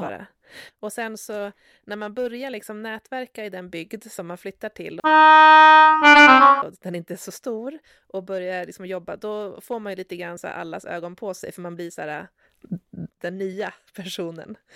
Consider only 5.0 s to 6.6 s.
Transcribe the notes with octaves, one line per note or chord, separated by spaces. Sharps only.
D#4
D4
D4
C4
C#4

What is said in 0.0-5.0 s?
bara. Och sen så när man börjar liksom nätverka i den bygd som man flyttar till